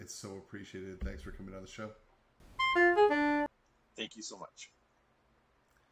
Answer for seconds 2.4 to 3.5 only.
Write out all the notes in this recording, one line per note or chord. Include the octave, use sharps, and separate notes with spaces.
C6
F4
G#4
D4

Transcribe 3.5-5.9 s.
Thank you so much.